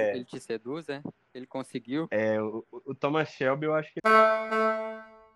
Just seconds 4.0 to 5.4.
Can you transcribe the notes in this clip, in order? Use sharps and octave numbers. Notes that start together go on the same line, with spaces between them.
A3
A3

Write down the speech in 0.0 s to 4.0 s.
é, que ele te seduz, é? Ele conseguiu? é o, o Thomas Shelby, eu acho que